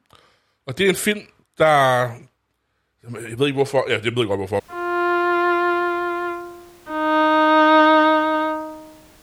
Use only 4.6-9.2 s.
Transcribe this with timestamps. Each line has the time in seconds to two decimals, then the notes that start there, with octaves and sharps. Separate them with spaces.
4.74 F4
6.92 D#4